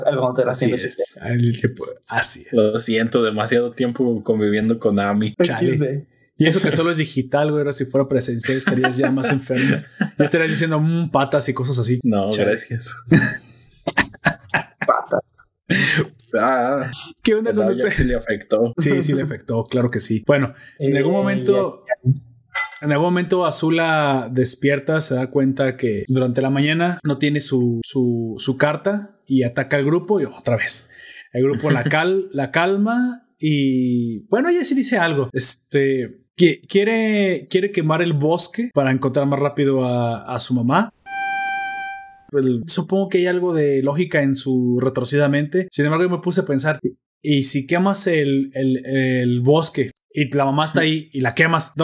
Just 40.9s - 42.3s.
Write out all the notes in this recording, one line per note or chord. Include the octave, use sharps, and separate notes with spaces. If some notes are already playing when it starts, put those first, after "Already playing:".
G5